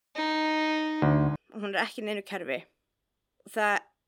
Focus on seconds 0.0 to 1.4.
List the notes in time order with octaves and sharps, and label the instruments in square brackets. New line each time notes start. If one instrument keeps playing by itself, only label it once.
[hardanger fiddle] D#4
[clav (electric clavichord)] D2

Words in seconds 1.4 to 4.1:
Og hún er ekki neinu kerfi. Það